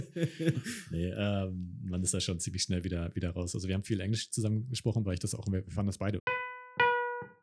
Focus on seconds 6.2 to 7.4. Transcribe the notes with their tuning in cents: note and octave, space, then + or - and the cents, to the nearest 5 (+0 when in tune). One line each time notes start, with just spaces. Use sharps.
B4 +15
B4 -35